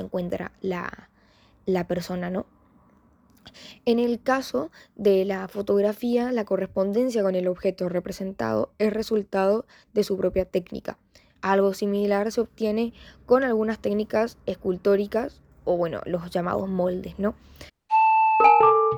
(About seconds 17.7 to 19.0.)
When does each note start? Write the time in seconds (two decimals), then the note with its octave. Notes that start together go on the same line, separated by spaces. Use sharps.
17.91 A5
18.40 A#4 G#5
18.60 A4 D6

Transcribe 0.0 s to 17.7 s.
encuentra la, la persona, ¿no? En el caso de la fotografía, la correspondencia con el objeto representado es resultado de su propia técnica. Algo similar se obtiene con algunas técnicas escultóricas o bueno, los llamados moldes, ¿no?